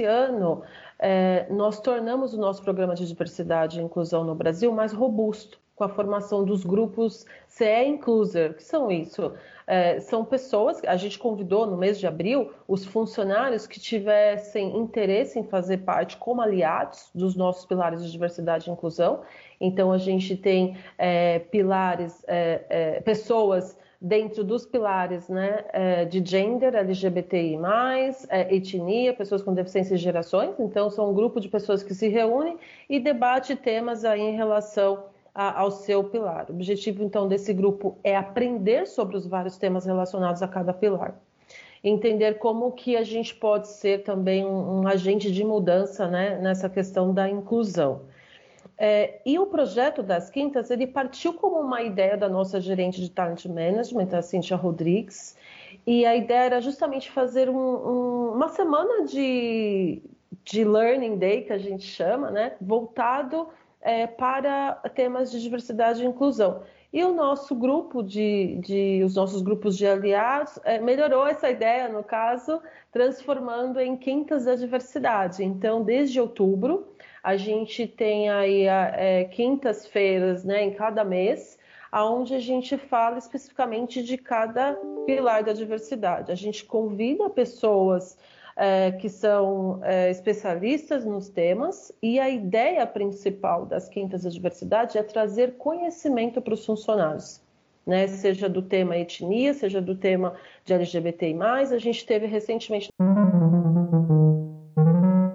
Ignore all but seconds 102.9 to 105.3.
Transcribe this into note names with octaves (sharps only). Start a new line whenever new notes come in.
F#3
G3
G#3
F#3
F3
E3
F3
E3
F3
E3
D#3
D#3
E3
F3
F#3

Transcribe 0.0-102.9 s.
ano é, nós tornamos o nosso programa de diversidade e inclusão no Brasil mais robusto com a formação dos grupos CE Incluser. que são isso? É, são pessoas, a gente convidou no mês de abril os funcionários que tivessem interesse em fazer parte como aliados dos nossos pilares de diversidade e inclusão. Então, a gente tem é, pilares, é, é pessoas dentro dos pilares né, é, de gender, LGBTI, é, etnia, pessoas com deficiência e gerações. Então, são um grupo de pessoas que se reúnem e debate temas aí em relação a, ao seu pilar. O objetivo, então, desse grupo é aprender sobre os vários temas relacionados a cada pilar. Entender como que a gente pode ser também um, um agente de mudança né, nessa questão da inclusão. É, e o projeto das quintas, ele partiu como uma ideia da nossa gerente de talent management, a Cintia Rodrigues, e a ideia era justamente fazer um, um, uma semana de, de learning day, que a gente chama, né, voltado é, para temas de diversidade e inclusão. E o nosso grupo de, de os nossos grupos de aliados é, melhorou essa ideia, no caso, transformando em quintas da diversidade. Então, desde outubro, a gente tem aí é, quintas-feiras né, em cada mês, aonde a gente fala especificamente de cada pilar da diversidade. A gente convida pessoas é, que são é, especialistas nos temas, e a ideia principal das quintas da diversidade é trazer conhecimento para os funcionários. né, seja do tema etnia, seja do tema de LGBTI+. A gente teve recentemente,